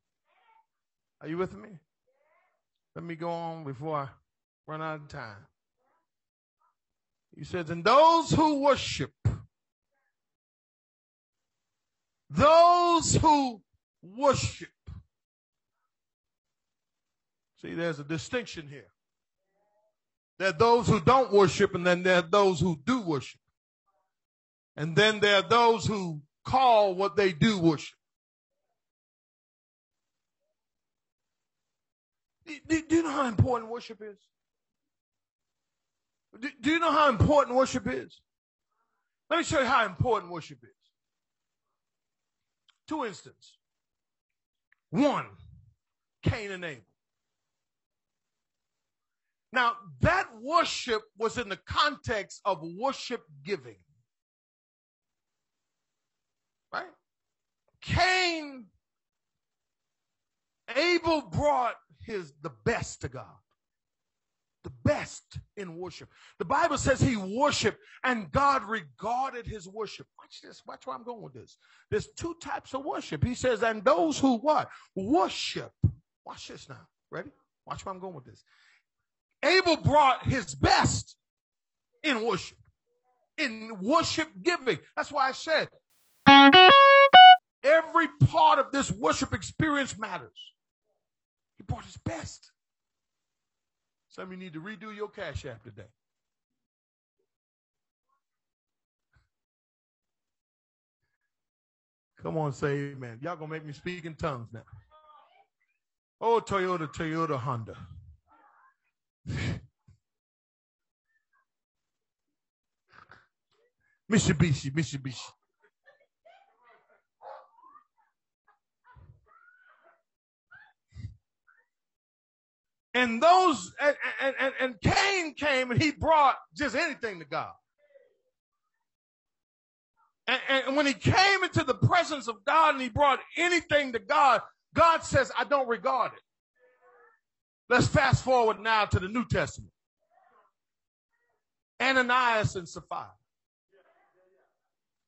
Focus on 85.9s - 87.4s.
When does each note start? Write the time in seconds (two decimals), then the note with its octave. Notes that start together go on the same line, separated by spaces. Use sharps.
86.28 C#4
86.54 F#4
86.70 C#5
87.15 F#5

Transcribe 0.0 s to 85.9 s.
Are you with me? Let me go on before I run out of time. He says, and those who worship, those who worship. See, there's a distinction here. There are those who don't worship, and then there are those who do worship. And then there are those who call what they do worship. Do, do you know how important worship is? Do, do you know how important worship is? Let me show you how important worship is. Two instances. One, Cain and Abel. Now, that worship was in the context of worship giving. Right? Cain, Abel brought his, the best to God the best in worship. The Bible says he worshiped and God regarded his worship. Watch this. Watch where I'm going with this. There's two types of worship. He says, and those who what? Worship. Watch this now. Ready? Watch where I'm going with this. Abel brought his best in worship. In worship giving. That's why I said